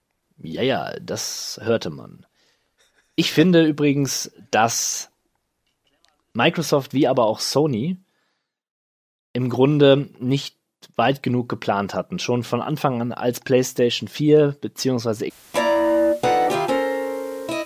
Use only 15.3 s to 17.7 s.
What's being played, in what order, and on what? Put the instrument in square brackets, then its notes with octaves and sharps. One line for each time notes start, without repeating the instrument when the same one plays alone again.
[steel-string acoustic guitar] A#3 E4 D5 A#5
F2 D4 D#4 A4 B4 F#5
D#3 E4 F4 G4
C#4 A4 A#4 C5
E4 D#5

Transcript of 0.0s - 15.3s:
Ja, ja, das hörte man. Ich finde übrigens, dass Microsoft wie aber auch Sony im Grunde nicht weit genug geplant hatten. Schon von Anfang an, als PlayStation 4 bzw.